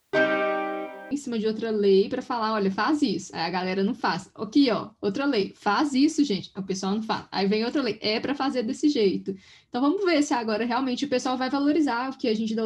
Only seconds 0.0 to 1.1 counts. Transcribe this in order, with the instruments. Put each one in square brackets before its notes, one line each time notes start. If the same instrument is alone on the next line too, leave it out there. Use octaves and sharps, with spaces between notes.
[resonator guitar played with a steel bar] G3 C4 D#4 G4